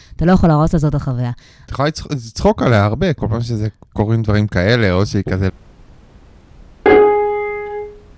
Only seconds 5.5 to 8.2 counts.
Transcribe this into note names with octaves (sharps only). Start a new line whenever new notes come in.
G#4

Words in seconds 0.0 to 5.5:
אתה לא יכול להרוס לעשות את החוויה. את יכולה לצח- לצחוק עליה הרבה, כל פעם שזה קורים דברים כאלה, או שהיא כזה